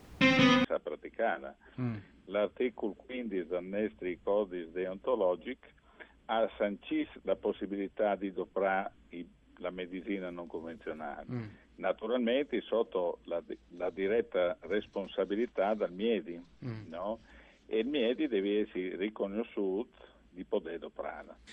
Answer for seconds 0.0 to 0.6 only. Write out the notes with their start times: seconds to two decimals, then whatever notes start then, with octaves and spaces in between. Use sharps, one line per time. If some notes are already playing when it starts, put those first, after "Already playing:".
0.22 C4
0.40 B3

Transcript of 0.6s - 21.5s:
a praticarla. Mm. L'articolo 15 del nostro codice deontologico ha sancito la possibilità di doprare la medicina non convenzionale. Mm. Naturalmente sotto la, la, diretta responsabilità del Miedi, mm. no? e il Miedi deve essere riconosciuto di poter operare.